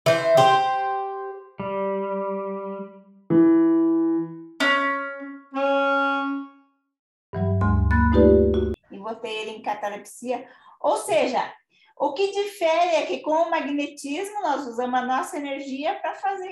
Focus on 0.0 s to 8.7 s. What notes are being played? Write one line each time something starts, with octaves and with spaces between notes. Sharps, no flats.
E3 C5
G4 C5
G3
E3
C#4
C#4
G2 E3 F#3 G3
D2 G#3 C6
A#3 B5 F#6 A6
A3 D#4 F4 G4 B4 D5
F#4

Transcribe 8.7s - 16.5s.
e botei ele em catalepsia. Ou seja, o que difere é que com o magnetismo nós usamos a nossa energia para fazer